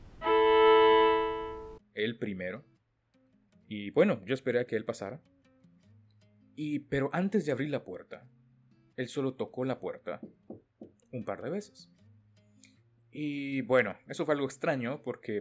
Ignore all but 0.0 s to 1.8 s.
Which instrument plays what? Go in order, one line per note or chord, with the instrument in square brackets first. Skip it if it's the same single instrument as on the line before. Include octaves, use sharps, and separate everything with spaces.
[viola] E4 A4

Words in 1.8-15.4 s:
él primero. Y bueno, yo esperé a que él pasara. Y, pero antes de abrir la puerta, él solo tocó la puerta un par de veces. Y bueno, eso fue algo extraño porque